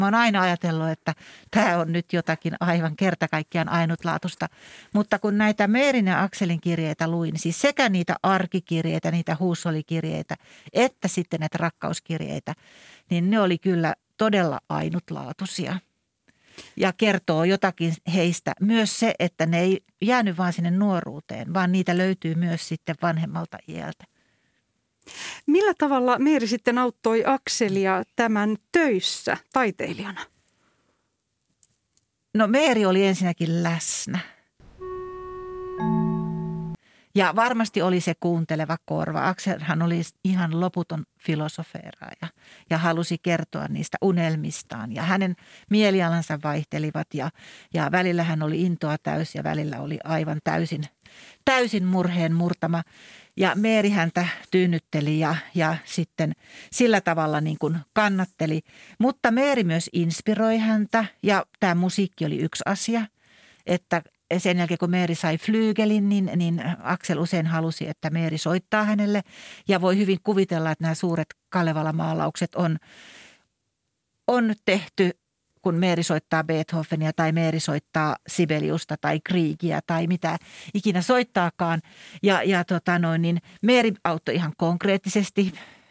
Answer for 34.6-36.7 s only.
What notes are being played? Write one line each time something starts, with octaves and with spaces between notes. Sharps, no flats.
F#4
E3 A3